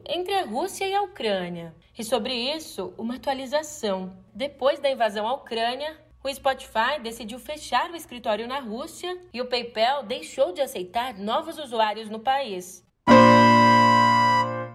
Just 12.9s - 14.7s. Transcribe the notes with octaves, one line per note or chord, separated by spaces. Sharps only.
A#2 D4 C5 B5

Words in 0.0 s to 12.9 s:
entre a Rússia e a Ucrânia. E sobre isso, uma atualização. Depois da invasão à Ucrânia, o Spotify decidiu fechar o escritório na Rússia e o PayPal deixou de aceitar novos usuários no país.